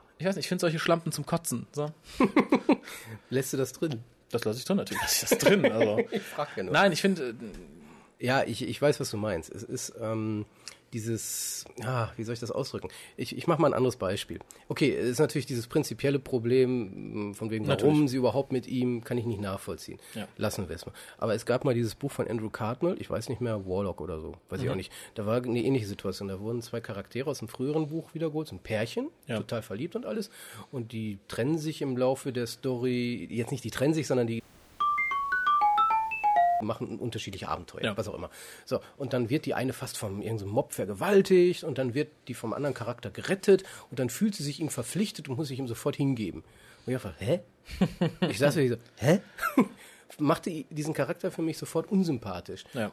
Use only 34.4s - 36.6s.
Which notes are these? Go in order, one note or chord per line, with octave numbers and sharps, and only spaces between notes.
D6
C7
C#6
F#6
D6
G#5
E6
A5
E7
G#5
F5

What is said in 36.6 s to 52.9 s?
machen unterschiedliche Abenteuer, Ja. was auch immer. So, und dann wird die eine fast vom irgendeinem Mob vergewaltigt und dann wird die vom anderen Charakter gerettet und dann fühlt sie sich ihm verpflichtet und muss sich ihm sofort hingeben. Und ich einfach, hä? Ich saß wirklich so, hä? Machte diesen Charakter für mich sofort unsympathisch Ja.